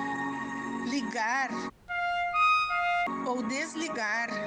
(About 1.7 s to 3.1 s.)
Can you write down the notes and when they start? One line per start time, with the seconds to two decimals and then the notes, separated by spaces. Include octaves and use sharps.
1.90 F5
2.34 D#6
2.70 F5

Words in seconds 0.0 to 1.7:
Ligar